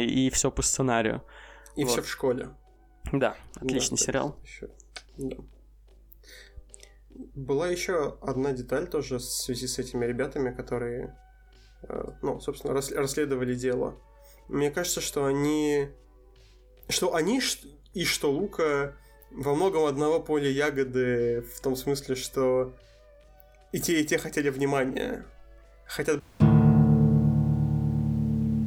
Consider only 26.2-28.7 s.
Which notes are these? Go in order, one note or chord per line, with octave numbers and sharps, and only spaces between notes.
D2 A2 D#3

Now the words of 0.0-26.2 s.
и все по сценарию. И вот. все в школе. Да, отличный да, сериал. Еще... Да. Была еще одна деталь тоже в связи с этими ребятами, которые Э, ну, собственно, расследовали дело. Мне кажется, что они... Что они и что Лука во многом одного поля ягоды в том смысле, что и те, и те хотели внимания, хотят